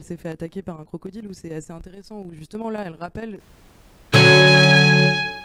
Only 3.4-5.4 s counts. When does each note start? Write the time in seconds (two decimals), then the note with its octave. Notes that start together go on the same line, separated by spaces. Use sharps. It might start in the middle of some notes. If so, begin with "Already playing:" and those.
4.14 D3 F#3 C#4 G#5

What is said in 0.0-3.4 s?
s'est fait attaquer par un crocodile où c'est assez intéressant où justement là elle rappelle